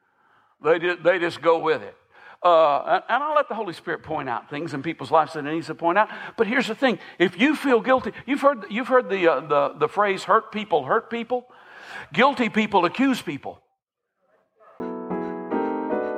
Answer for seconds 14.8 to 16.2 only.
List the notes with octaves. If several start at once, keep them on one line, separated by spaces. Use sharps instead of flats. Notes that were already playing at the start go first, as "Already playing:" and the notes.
Already playing: F#3 B3 E4 A4
F#3 B3 E4 G#4
A3 C4 D#4 G4 A#4
A3 D4 F#4 B4 D#5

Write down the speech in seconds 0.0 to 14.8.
They they just go with it. Uh, and I'll let the Holy Spirit point out things in people's lives that it needs to point out. But here's the thing: if you feel guilty, you've heard you've heard the uh, the the phrase "hurt people hurt people." Guilty people accuse people.